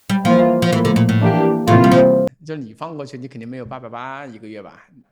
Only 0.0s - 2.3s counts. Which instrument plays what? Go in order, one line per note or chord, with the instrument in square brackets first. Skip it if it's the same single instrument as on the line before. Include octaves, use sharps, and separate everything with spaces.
[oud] G3
[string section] E3 A#3 F4 [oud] F3
[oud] F3
[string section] A2 F3 A#3 [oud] E3
[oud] D3
A#2
A2
[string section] E3 A#3 D4 G4
[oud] A2 [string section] C3 E3 A#3 F4
[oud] G3
F3